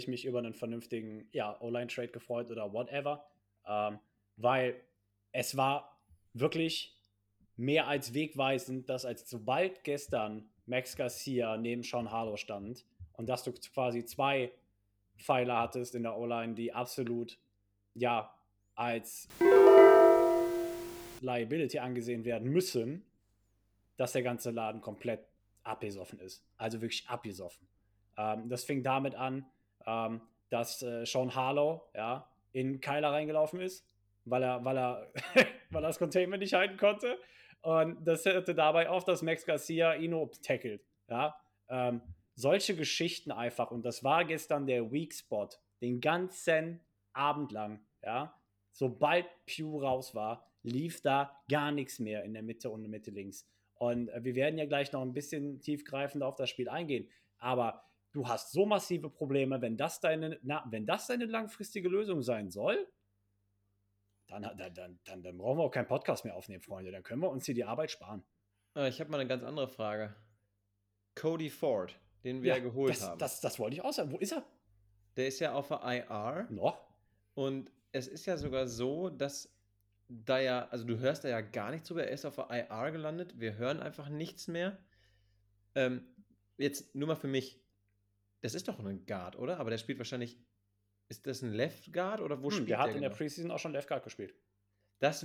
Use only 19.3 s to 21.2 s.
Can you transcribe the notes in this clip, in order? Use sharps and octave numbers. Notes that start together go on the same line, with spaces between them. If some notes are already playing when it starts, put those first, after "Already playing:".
F4
G4
B4
A4
E5
F4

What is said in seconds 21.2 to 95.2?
Liability angesehen werden müssen, dass der ganze Laden komplett abgesoffen ist. Also wirklich abgesoffen. Ähm, das fing damit an, ähm, dass äh, Sean Harlow ja, in Kyler reingelaufen ist, weil er, weil er, weil er das Containment nicht halten konnte. Und das hörte dabei auf, dass Max Garcia ihn tackelt. Ja? Ähm, solche Geschichten einfach. Und das war gestern der Weak Spot. Den ganzen Abend lang. Ja? Sobald Pew raus war, lief da gar nichts mehr in der Mitte und Mitte links. Und äh, wir werden ja gleich noch ein bisschen tiefgreifender auf das Spiel eingehen. Aber du hast so massive Probleme, wenn das deine, na, wenn das deine langfristige Lösung sein soll, dann, dann, dann, dann, dann brauchen wir auch keinen Podcast mehr aufnehmen, Freunde. Dann können wir uns hier die Arbeit sparen. Äh, ich habe mal eine ganz andere Frage. Cody Ford, den wir ja, geholt das, haben. Das, das wollte ich auch sagen. Wo ist er? Der ist ja auf der IR. Noch? Und es ist ja sogar so, dass da ja, also du hörst da ja gar nichts drüber. Er ist auf der IR gelandet. Wir hören einfach nichts mehr. Ähm, jetzt nur mal für mich. Das ist doch ein Guard, oder? Aber der spielt wahrscheinlich ist das ein Left Guard oder wo hm, spielt der? Der hat in genau? der Preseason auch schon Left Guard gespielt. Das